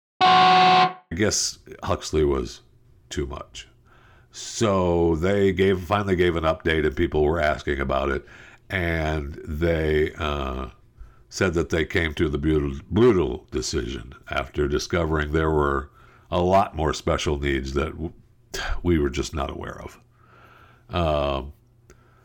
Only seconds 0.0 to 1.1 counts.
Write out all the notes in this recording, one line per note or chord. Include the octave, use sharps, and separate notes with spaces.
F3 F#4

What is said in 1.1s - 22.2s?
guess Huxley was too much. So they gave finally gave an update and people were asking about it and they uh, said that they came to the brutal, brutal decision after discovering there were a lot more special needs that we were just not aware of. Um,